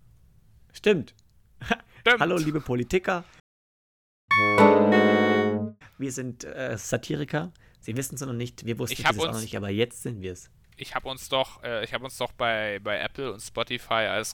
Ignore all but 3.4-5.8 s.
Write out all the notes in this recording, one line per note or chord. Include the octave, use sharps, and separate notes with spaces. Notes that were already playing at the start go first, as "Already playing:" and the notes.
G#2 C#6 A6
G#3 A3 D4 A4 B4
F#4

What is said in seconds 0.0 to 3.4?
Stimmt. Stimmt. Hallo, liebe Politiker,